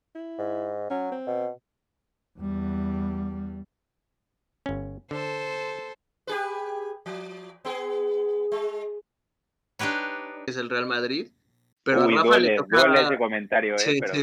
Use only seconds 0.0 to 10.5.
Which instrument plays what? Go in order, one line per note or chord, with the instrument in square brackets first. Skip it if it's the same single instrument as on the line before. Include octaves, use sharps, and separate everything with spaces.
[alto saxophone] E4
[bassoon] G#2
[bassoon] F#3 [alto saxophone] C#4
[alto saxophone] C4
[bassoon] B2
[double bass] E2 G3
[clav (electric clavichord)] G1 C#4
[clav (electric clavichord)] D3 [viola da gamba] A4 C5
[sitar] G4 G#4 B4
F3
B3 G#4
G#3
[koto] D4 D#4 G4 B4 C#5